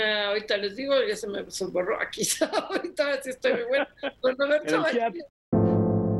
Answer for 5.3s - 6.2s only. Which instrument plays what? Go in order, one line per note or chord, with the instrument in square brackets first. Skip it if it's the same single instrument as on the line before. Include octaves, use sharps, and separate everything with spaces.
[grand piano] A1 G#2 F3 A3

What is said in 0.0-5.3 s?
uh, ahorita les digo ya se me borró aquí ahorita sí estoy muy bueno con Roberto